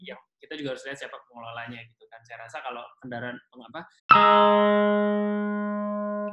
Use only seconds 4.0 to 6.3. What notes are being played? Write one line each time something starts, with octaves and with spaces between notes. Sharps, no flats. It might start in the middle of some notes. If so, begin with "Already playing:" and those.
G#3 A#5 D#6 E6